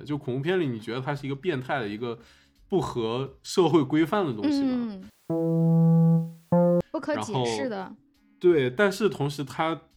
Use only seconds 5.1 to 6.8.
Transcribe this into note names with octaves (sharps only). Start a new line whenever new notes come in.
E3
F3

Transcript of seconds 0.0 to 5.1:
就恐怖片里，你觉得他是一个变态的一个不合社会规范的东西吗？